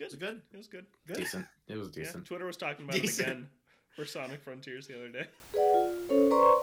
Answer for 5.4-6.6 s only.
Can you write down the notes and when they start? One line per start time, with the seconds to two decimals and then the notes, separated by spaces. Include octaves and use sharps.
5.54 G#4 B4 D5 F#5
5.74 F4
6.09 C#4 A4 C5 C#5
6.31 B4 C5 D5 A#5 C6 C#6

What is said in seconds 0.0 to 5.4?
It was good? It was good. Good. Decent. It was Yeah, decent. Twitter was talking about Decent. it again for Sonic Frontiers the other day.